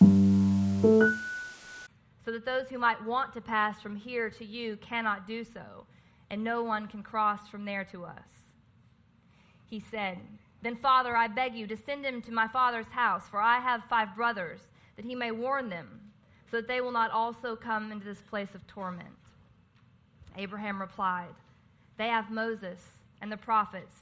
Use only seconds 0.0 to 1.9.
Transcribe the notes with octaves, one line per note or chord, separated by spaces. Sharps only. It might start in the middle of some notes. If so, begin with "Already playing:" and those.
G2
A3
F#6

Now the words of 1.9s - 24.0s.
so that those who might want to pass from here to you cannot do so, and no one can cross from there to us. He said, Then, Father, I beg you to send him to my father's house, for I have five brothers, that he may warn them so that they will not also come into this place of torment. Abraham replied, They have Moses and the prophets.